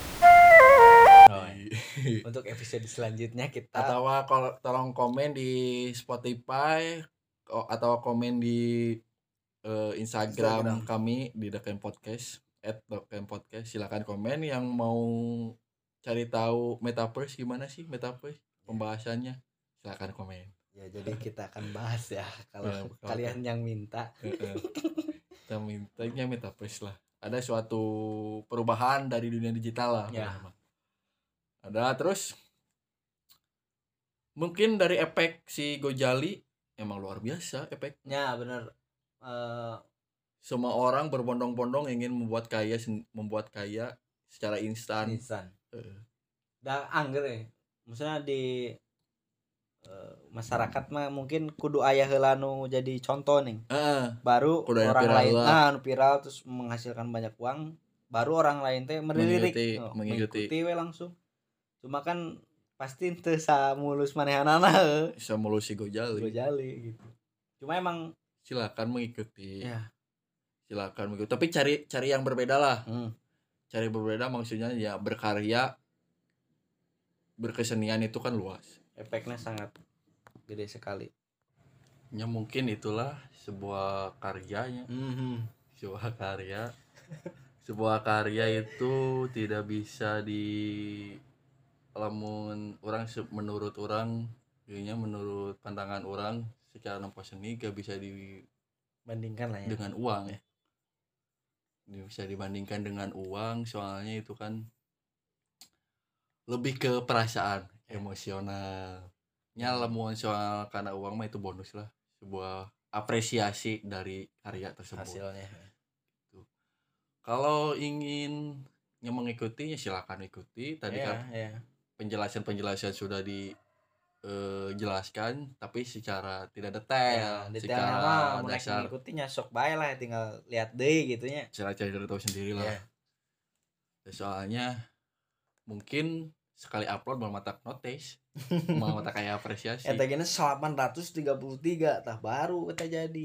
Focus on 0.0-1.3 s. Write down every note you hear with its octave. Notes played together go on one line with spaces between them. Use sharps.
F5
E5
C5
C#5
A#4
G5